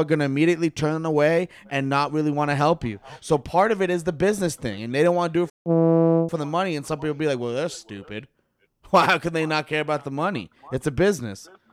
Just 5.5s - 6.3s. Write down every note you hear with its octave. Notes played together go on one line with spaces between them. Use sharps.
E3